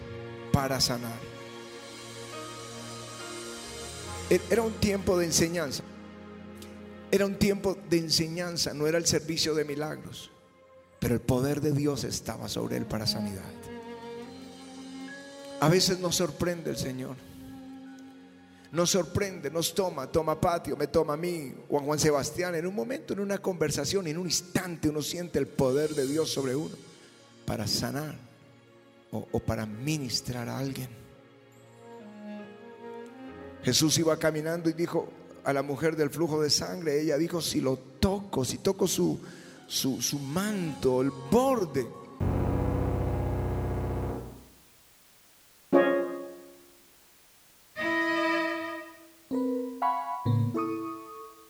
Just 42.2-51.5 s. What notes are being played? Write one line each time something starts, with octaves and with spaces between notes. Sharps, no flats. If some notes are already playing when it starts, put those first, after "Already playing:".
F#1 B1
C#4 F4 G#4 C5 C#5 D#5
E4 D#5
C4 A#4 B4
F5 F#5 G#5 B5 C#6
A2 C#3 A#3 B3
E4 A4 C#6 D#6